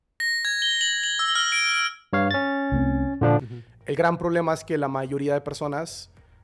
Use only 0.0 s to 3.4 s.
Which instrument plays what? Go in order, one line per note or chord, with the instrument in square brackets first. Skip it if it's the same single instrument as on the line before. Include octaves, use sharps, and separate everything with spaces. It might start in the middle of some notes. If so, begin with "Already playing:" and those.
[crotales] A#6
G#6
G7
F#7
F#7
E6
F6
D7
D7
[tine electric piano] G2 C#5 F5
C#4 A6
[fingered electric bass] C2 A3 C4
[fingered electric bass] A#2 [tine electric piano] D3 F3 D4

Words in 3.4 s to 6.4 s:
El gran problema es que la mayoría de personas,